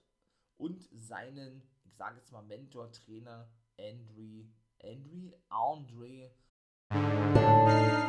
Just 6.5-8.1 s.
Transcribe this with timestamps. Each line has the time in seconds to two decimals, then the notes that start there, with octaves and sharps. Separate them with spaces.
6.90 G#2 D3
7.35 A2 D4
7.65 D#4 F6 C7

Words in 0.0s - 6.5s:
und seinen, ich sage jetzt mal, Mentor-Trainer Andre, Andre, Andre